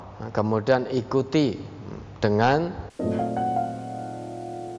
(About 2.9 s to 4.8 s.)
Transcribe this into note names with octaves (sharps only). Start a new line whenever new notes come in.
A#2 F#3 A3 C4 D#5
F5
F#5
F5